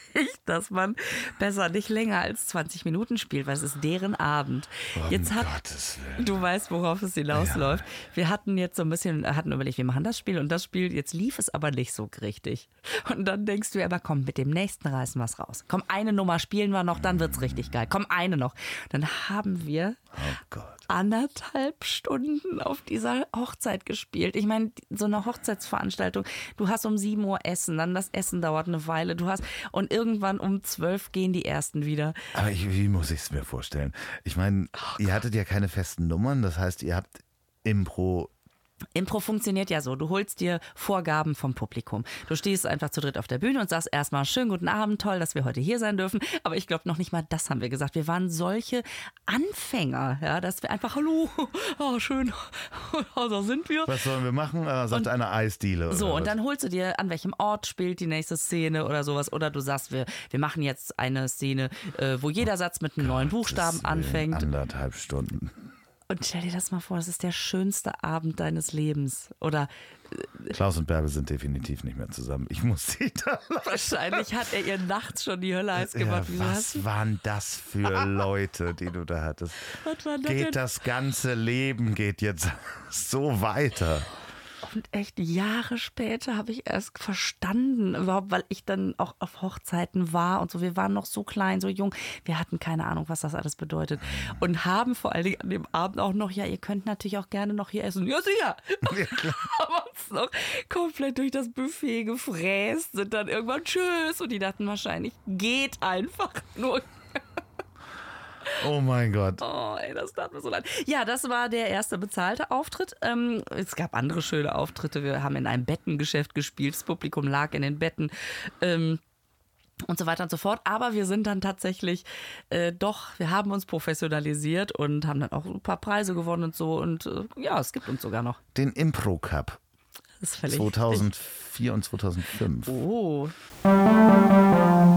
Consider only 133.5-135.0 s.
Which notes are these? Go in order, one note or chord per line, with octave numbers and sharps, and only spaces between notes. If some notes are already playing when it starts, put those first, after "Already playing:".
G3
A3
G3
G3
F3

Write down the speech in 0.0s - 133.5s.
dass man besser nicht länger als 20 Minuten spielt, weil es ist deren Abend. um Jetzt hat Gottes Willen. Du weißt, worauf es hinausläuft. Wir hatten jetzt so ein bisschen, hatten überlegt, wir machen das Spiel und das Spiel, jetzt lief es aber nicht so richtig. Und dann denkst du aber, komm, mit dem nächsten reißen wir es raus. Komm, eine Nummer spielen wir noch, dann wird's richtig geil. Komm, eine noch. Dann haben wir Oh Gott. anderthalb Stunden auf dieser Hochzeit gespielt. Ich meine, so eine Hochzeitsveranstaltung, du hast um 7 Uhr Essen, dann das Essen dauert eine Weile, du hast, und irgendwann um 12 gehen die ersten wieder. Aber ich, wie muss ich es mir vorstellen? Ich meine, Oh ihr hattet ja keine festen Nummern, das heißt, ihr habt Impro Impro funktioniert ja so, du holst dir Vorgaben vom Publikum. Du stehst einfach zu dritt auf der Bühne und sagst erstmal schönen guten Abend, toll, dass wir heute hier sein dürfen. Aber ich glaube noch nicht mal das haben wir gesagt. Wir waren solche Anfänger, ja, dass wir einfach hallo, oh, schön, da sind wir. Was sollen wir machen? Äh, sagt einer Eisdiele. So, und was? dann holst du dir, an welchem Ort spielt die nächste Szene oder sowas. Oder du sagst, wir, wir machen jetzt eine Szene, äh, wo jeder Satz mit einem neuen Buchstaben anfängt. Anderthalb Stunden. Und stell dir das mal vor, das ist der schönste Abend deines Lebens. Oder Klaus und Bärbe sind definitiv nicht mehr zusammen. Ich muss sie da wahrscheinlich hat er ihr nachts schon die Hölle heiß Ja, gemacht. Du was waren das für Leute, die du da hattest? Was war das denn? Geht das ganze Leben geht jetzt so weiter? Und echt Jahre später habe ich erst verstanden, überhaupt, weil ich dann auch auf Hochzeiten war und so. Wir waren noch so klein, so jung. Wir hatten keine Ahnung, was das alles bedeutet. Und haben vor allen Dingen an dem Abend auch noch, ja, ihr könnt natürlich auch gerne noch hier essen. Ja, sicher. haben uns noch komplett durch das Buffet gefräst, sind dann irgendwann tschüss. Und die dachten wahrscheinlich, geht einfach nur. Oh mein Gott. Oh, ey, das tat mir so leid. Ja, das war der erste bezahlte Auftritt. Ähm, es gab andere schöne Auftritte. Wir haben in einem Bettengeschäft gespielt. Das Publikum lag in den Betten. Ähm, und so weiter und so fort. Aber wir sind dann tatsächlich äh, doch, wir haben uns professionalisiert und haben dann auch ein paar Preise gewonnen und so. Und äh, ja, es gibt uns sogar noch. Den Impro Cup Das ist völlig 2004 und 2005. Oh.